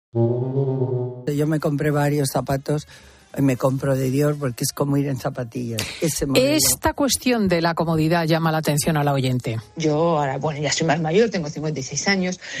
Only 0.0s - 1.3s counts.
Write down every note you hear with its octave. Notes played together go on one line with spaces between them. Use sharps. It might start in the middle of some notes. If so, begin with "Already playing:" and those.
A#2
B2
C3
C#3
C3
B2
C3
B2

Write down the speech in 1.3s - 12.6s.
¿eh? Yo me compré varios zapatos y me compro de Dior porque es como ir en zapatillas. Ese. Esta cuestión de la comodidad llama la atención a la oyente. Yo ahora, bueno, ya soy más mayor, tengo 56 años